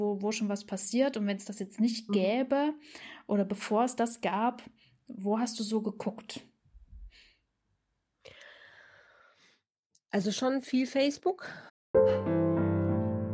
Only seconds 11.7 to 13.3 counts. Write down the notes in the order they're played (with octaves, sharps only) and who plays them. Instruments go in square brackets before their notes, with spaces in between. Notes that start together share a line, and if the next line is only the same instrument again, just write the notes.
[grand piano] G2 [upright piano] A4 C5
[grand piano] E3
G2
A2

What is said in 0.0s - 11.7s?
wo, wo schon was passiert und wenn es das jetzt nicht mhm. gäbe oder bevor es das gab, wo hast du so geguckt? Also schon viel Facebook,